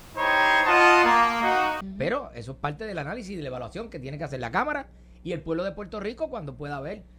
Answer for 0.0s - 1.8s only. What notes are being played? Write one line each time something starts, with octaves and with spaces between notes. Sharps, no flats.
D#4 E4 G4 C5 C#5
F4 D#5 F#5 A5 C6
A#3
D#4 F#4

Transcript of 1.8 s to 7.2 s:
pero eso es parte del análisis y de la evaluación que tiene que hacer la Cámara y el pueblo de Puerto Rico cuando pueda ver